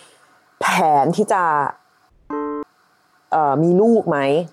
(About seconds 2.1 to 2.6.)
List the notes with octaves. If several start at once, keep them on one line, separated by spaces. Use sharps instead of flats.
D4 A4 C6